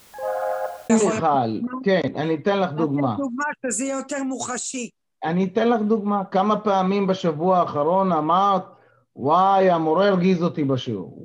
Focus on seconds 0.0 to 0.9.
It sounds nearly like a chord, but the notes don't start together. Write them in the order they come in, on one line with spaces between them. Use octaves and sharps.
G#5 C5 D#5 F#5 F5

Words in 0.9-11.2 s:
מיכל, כן, אני אתן לך דוגמה. לתת דוגמה שזה יותר מוחשי. אני אתן לך דוגמה. כמה פעמים בשבוע האחרון אמרת, וואי, המורה הרגיז אותי בשיעור,